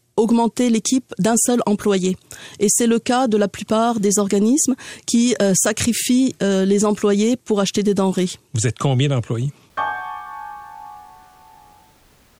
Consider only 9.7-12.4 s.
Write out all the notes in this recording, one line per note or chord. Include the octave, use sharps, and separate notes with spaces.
F#5 G#5 A5 C#6 D6 G6